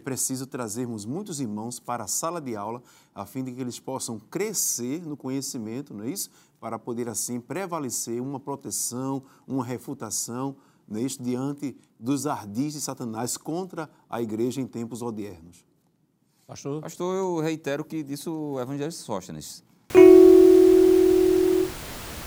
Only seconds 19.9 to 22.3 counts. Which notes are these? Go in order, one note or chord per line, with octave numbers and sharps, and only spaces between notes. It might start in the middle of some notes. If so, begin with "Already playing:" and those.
E4 F#4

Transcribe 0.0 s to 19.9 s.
é preciso trazermos muitos irmãos para a sala de aula a fim de que eles possam crescer no conhecimento, não é isso? Para poder assim prevalecer uma proteção, uma refutação neste diante dos ardis de Satanás contra a igreja em tempos odiernos. Pastor? Pastor, eu reitero o que disse o evangelista Sóstenes.